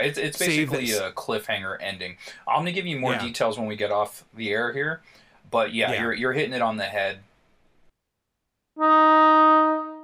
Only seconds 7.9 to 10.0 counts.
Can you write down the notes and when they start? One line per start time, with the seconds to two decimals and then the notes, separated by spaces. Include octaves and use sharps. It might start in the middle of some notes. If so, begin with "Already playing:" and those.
8.79 D#4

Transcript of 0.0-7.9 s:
it's, it's basically a cliffhanger ending. I'm going to give you more Yeah. details when we get off the air here. But yeah, Yeah. you're, you're hitting it on the head.